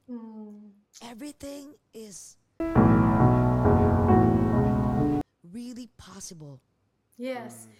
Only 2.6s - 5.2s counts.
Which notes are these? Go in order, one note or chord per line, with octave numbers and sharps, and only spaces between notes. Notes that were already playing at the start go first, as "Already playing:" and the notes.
Already playing: E4
B1 A2 E3
B1 B2
F#1 E2 B2
B1 A2 E3 F#4
C#2 B2
D3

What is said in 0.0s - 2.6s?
Mm. Everything is